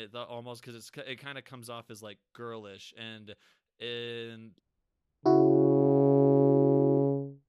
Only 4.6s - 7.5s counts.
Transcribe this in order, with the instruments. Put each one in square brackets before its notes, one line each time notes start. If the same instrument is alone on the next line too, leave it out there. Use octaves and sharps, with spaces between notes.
[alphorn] C#3 [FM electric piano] E4 F#4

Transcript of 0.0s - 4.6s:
it the, almost because it's it kind of comes off as like girlish and in